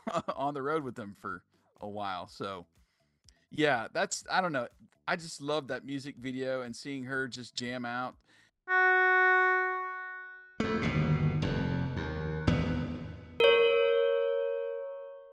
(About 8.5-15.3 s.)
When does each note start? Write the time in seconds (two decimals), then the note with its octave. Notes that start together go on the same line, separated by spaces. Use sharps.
8.70 F#4
10.60 F2 A3
10.82 G1 D#2 B2
11.42 F1 F2
11.96 D#2
12.47 G#1 E2 B3
13.40 A#4 C#5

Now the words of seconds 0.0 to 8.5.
on the road with them for a while, so. Yeah, that's I don't know. I just love that music video and seeing her just jam out